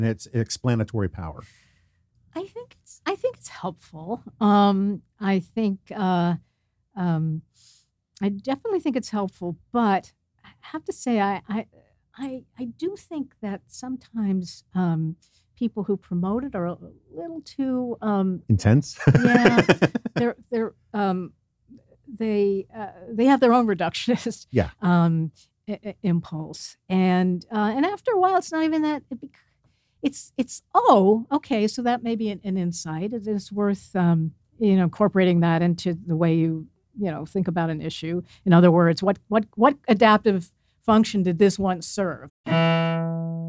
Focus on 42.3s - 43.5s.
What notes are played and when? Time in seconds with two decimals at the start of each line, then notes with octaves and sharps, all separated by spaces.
42.47 E3